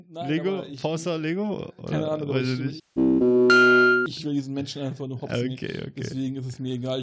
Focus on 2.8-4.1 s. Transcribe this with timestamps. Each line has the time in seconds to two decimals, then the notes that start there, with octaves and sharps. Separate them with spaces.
2.96 C2
3.21 B2
3.50 F6